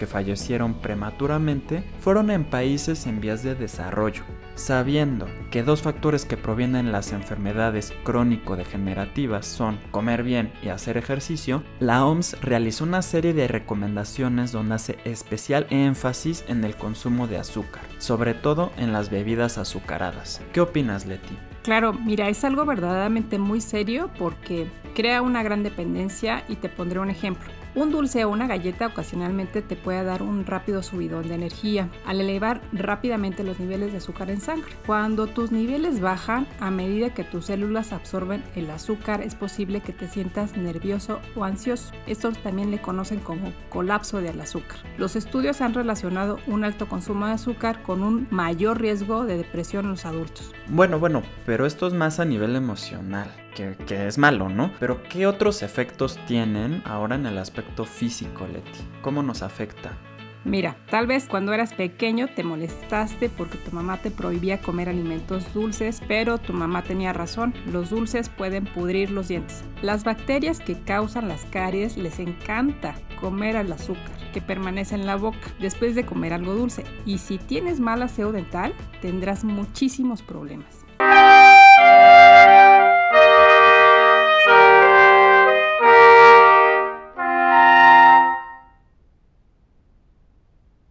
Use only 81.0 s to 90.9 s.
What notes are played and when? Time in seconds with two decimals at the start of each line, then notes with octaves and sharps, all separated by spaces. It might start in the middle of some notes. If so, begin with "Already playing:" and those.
Already playing: C4 D#4 G4
81.09 G5
81.77 G3 C4 G4 F5
82.44 G5
82.78 F5
83.11 A#3 G4 D#5
83.45 D#5
84.46 G3 A#3 G4 A#4
84.80 C5
85.47 D#5
85.81 A#3 D#4 G4 A#4
87.16 C4 F4
87.49 A#5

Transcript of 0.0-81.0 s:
fallecieron prematuramente fueron en países en vías de desarrollo. Sabiendo que dos factores que provienen las enfermedades crónico-degenerativas son comer bien y hacer ejercicio, la OMS realizó una serie de recomendaciones donde hace especial énfasis en el consumo de azúcar, sobre todo en las bebidas azucaradas. ¿Qué opinas, Leti? Claro, mira, es algo verdaderamente muy serio porque crea una gran dependencia y te pondré un ejemplo. Un dulce o una galleta ocasionalmente te puede dar un rápido subidón de energía al elevar rápidamente los niveles de azúcar en sangre. Cuando tus niveles bajan, a medida que tus células absorben el azúcar, es posible que te sientas nervioso o ansioso. Esto también le conocen como colapso del azúcar. Los estudios han relacionado un alto consumo de azúcar con un mayor riesgo de depresión en los adultos. Bueno, bueno, pero esto es más a nivel emocional que, es malo, ¿no? Pero ¿qué otros efectos tienen ahora en el aspecto físico, Leti? ¿Cómo nos afecta? Mira, tal vez cuando eras pequeño te molestaste porque tu mamá te prohibía comer alimentos dulces, pero tu mamá tenía razón, los dulces pueden pudrir los dientes. Las bacterias que causan las caries les encanta comer al azúcar que permanece en la boca después de comer algo dulce y si tienes mal aseo dental tendrás muchísimos problemas.